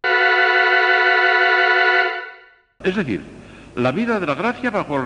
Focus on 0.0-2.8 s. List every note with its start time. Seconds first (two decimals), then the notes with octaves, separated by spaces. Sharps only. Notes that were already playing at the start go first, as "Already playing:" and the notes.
0.04 F#4 A4 B4 F5 F#5 B5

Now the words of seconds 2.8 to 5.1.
es decir, la vida de la gracia bajo el